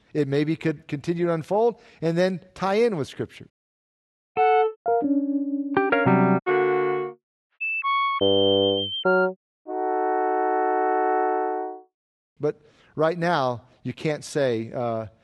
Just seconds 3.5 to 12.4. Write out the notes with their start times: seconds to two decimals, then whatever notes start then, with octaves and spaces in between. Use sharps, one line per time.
4.37 A4 F#5
4.86 A#4 F5
5.02 C#4 D4
5.77 G4
5.92 A#4 C#5 F5
6.06 C3 F#3 G3
6.47 D3 A#3 F#4
7.61 E7
7.83 C#6
8.21 G2 G7
9.05 F#3 F6
9.69 D#4 F#4 A4